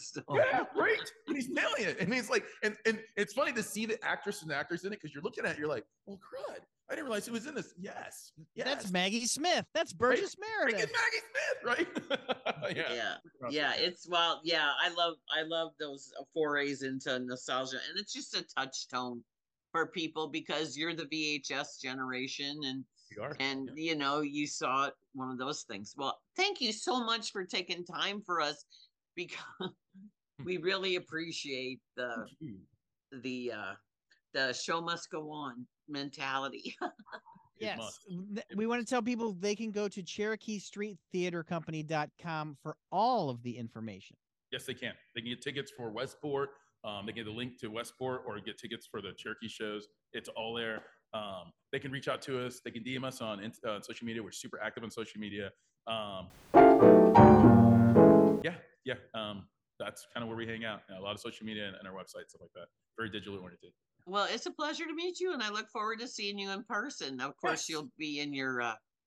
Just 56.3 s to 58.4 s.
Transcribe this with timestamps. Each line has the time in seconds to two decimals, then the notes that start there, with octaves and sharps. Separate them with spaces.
56.54 C#4 E4 F4 G4 A4 F5
56.79 F#3 A3 B3 D#4 E4 G4
57.15 D2 G#2 F#4 D5 G5 A#5
57.43 G2 A#2
57.95 E3 G#3 A3 C#4 E4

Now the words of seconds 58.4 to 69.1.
yeah, yeah. Um, that's kind of where we hang out. a lot of social media and, and our website, stuff like that. Very digitally oriented. Well, it's a pleasure to meet you, and I look forward to seeing you in person. Of course, yes. you'll be in your uh,